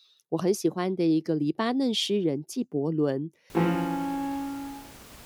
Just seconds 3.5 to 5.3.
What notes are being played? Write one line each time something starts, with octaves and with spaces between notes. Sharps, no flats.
E3 F3 C#4